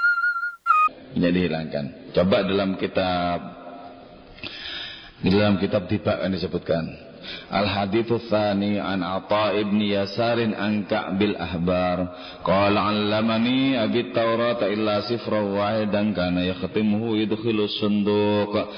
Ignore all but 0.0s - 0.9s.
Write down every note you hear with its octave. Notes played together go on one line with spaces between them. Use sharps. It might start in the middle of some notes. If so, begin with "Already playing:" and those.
Already playing: F6
F6
D#6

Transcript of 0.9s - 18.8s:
banyak dihilangkan. Coba dalam kitab di dalam kitab tiba yang disebutkan al hadithu tsani an ata ibn yasarin an ka'bil ahbar. Qala allamani abi taurata illa sifra wahidan kana yakhtimuhu yudkhilu sunduq.